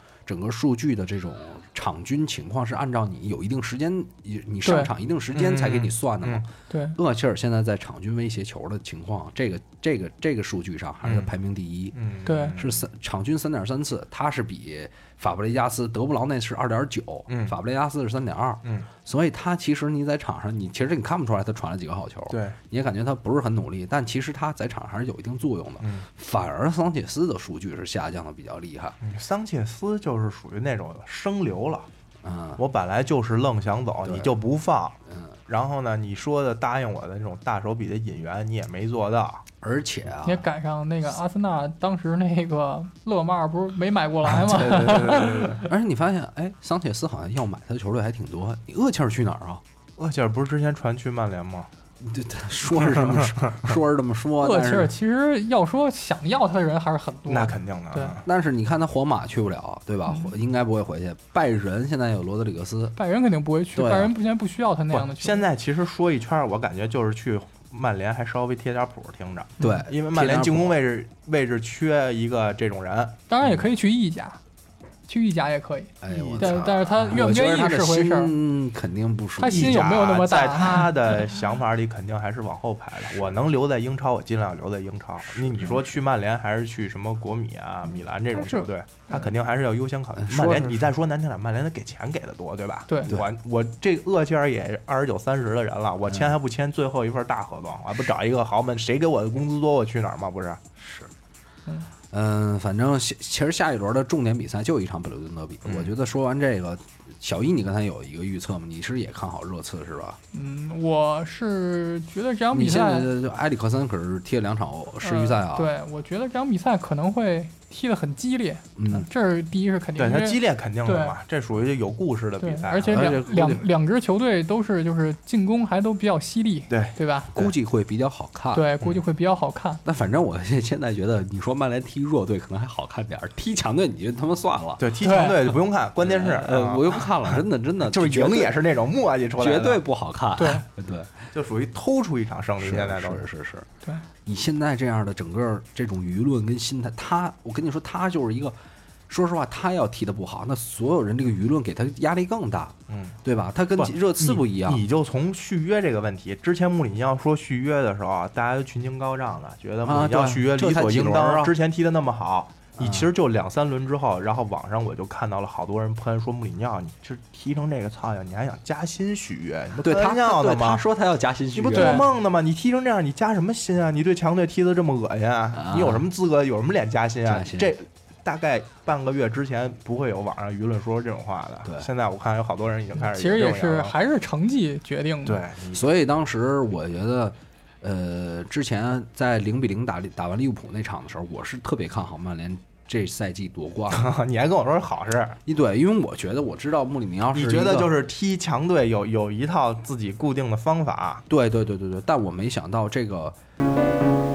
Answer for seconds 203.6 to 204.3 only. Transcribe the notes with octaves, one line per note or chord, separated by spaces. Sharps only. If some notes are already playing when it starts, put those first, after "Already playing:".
Already playing: C#3 F3 C#4
B3 D4
C#3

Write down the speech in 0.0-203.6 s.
整个数据的这种场均情况是按照你有一定时间，你你上场一定时间才给你算的嘛。对，厄齐尔现在在场均威胁球的情况，这个这个这个数据上还是排名第一。嗯，对是三场均三点三次，他是比法布雷加斯、德布劳内是二点九，嗯法布雷加斯是三点二，嗯，所以他其实你在场上，你其实你看不出来他传了几个好球，对，你也感觉他不是很努力，但其实他在场上还是有一定作用的。嗯反而桑切斯的数据是下降的比较厉害，嗯桑切斯就是属于那种生流了。嗯我本来就是愣想走，你就不放。嗯，然后呢，你说的答应我的那种大手笔的引援，你也没做到。而且啊也，赶上那个阿森纳当时那个勒马尔不是没买过来吗？对对对对对对。而且你发现，哎，桑切斯好像要买他的球队还挺多，你厄齐尔去哪儿啊？厄齐尔不是之前传去曼联吗？对对，说是这么说，说是这么说，厄齐尔其实要说想要他的人还是很多。那肯定的。对但是你看他皇马去不了，对吧？嗯应该不会回去。拜仁现在有罗德里格斯，拜仁肯定不会去，啊拜仁现在不需要他那样的，球员。现在其实说一圈，我感觉就是去曼联还稍微贴点谱，听着，对，因为曼联进攻位置位置缺一个这种人。当然也可以去意甲，去意甲也可以。哎我操但但是他愿我不愿意觉得他的是回事儿。肯定不舒服他。心有没有那么大在他的想法里，肯定还是往后排的。我能留在英超，我尽量留在英超。你你说去曼联还是去什么国米啊、米兰这种球队，他肯定还是要优先考虑。曼联，你再说难听点，曼联他给钱给的多，对吧？对我我这厄齐尔也二十九三十的人了，我签还不签最后一份大合同？我还不找一个豪门？谁给我的工资多，我去哪儿吗？不是是？嗯，反正下其实下一轮的重点比赛就一场本伦敦德比。嗯我觉得说完这个，小一你刚才有一个预测吗？你是也看好热刺是吧？嗯，我是觉得这场比你现在赛就就埃里克森可是踢了两场世预赛啊。呃，对，我觉得这场比赛可能会踢得很激烈。嗯，这是第一是肯定，对他激烈肯定的嘛，这属于有故事的比，赛。啊而且两而且两两支球队都是就是进攻还都比较犀利，对对吧？估计会比较好看。。对，估计会比较好看。那反正我现现在觉得，你说曼联踢弱队可能还好看点儿，踢强队你就他妈算了。对踢强队就不用看，关键是呃，啊我看了，真的真的 就是赢也是那种磨叽出来的，绝对不好看。对对，就属于偷出一场胜利。是现在都是是是，对，你现在这样的整个这种舆论跟心态，他我跟你说，他就是一个，说实话，他要踢得不好，那所有人这个舆论给他压力更大，嗯，对吧？他跟热刺不一样你，你就从续约这个问题，之前穆里尼奥说续约的时候啊，大家都群情高涨的，觉得穆里尼奥理所应当。之前踢的那么好，你啊其实就两三轮之后，然后网上我就看到了好多人喷说穆里尼奥，你这踢成这个操样，你还想加薪续约？你不对他开玩笑对他的吗？说他要加薪续约，你不做梦呢吗？你踢成这样，你加什么薪啊？你对强队踢得这么恶心啊？你有什么资格，有什么脸加薪啊这大概半个月之前不会有网上舆论说这种话的。对现在我看有好多人已经开始其实也是还是成绩决定的。对，所以当时我觉得，呃，之前在零比零打打完利物浦那场的时候，我是特别看好曼联这赛季夺冠。你还跟我说是好事，一对，因为我觉得我知道穆里尼奥是你觉得就是踢强队有有一套自己固定的方法，对对对对对，但我没想到这个，